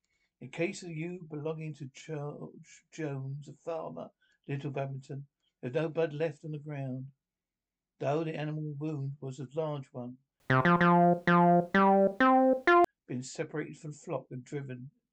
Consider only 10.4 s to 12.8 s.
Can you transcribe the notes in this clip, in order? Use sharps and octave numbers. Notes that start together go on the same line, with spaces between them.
C3
F3
F3
F3
G3
C4
F4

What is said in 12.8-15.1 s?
been separated from the flock and driven